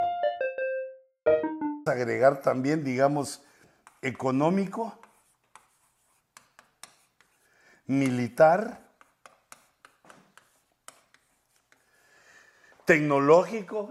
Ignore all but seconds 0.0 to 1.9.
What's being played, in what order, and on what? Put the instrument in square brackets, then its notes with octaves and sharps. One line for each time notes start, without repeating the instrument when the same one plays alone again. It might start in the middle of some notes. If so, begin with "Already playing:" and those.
Already playing: [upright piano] F5
[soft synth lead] D5
C5
C5
[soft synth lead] A#4 [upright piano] D#5
[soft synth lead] D#4
D4